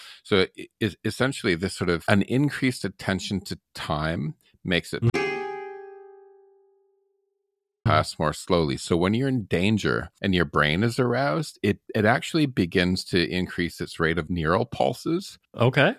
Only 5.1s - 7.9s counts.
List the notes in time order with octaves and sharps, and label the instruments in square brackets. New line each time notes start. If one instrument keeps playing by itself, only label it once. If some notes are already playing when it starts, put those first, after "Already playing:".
[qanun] G4 G#4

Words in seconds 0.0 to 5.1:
So it is essentially this sort of an increased attention to time makes it mm-hmm.